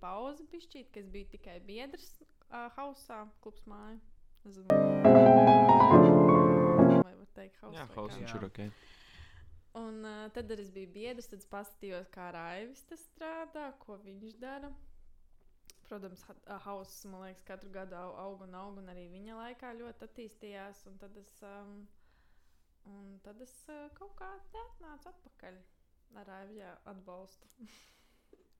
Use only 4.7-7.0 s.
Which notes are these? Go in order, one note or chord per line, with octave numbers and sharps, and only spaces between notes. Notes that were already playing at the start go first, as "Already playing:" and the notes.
Already playing: D3 G3 C4 D5 D#5
B2 G#3 C4 E5
E5
G5
G#5
G#5
A#5
B5
C#3 F3 A3 D4 C6
C#6
C6
C3 F3 A#3 C#4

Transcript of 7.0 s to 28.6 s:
vai var teikt, hausā. Jā, kā. viņš ir ok. Un uh, tad arī es biju biedrs, tad paskatījos, kā Raivis strādā, ko viņš dara. Protams, ha- hauss, man liekas, katru gadu au- aug un aug, un arī viņa laikā ļoti attīstījās. Un tad es, um, un tad es uh, kaut kā te atnācu atpakaļ ar Raivija atbalstu.